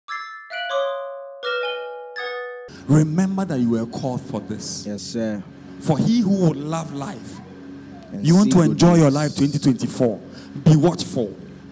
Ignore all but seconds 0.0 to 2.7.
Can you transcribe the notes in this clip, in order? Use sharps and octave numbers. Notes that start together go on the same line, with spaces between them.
D6 E6 G#6 A6 C7
E5 F5 F#6 D7 F#7
C#5 C6 D6 D#6
B4 D6 F6 A#6 E7
D#5 G#5 G7
B4 F#5 D#6 G#6 A6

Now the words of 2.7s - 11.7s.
remember that you were called for this. yes, sir. For he who would love life, And you want to enjoy your life 2024, be watchful